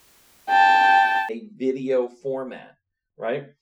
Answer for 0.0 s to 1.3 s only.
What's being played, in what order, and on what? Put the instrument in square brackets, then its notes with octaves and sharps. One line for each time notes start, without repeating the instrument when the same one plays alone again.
[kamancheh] G5 A5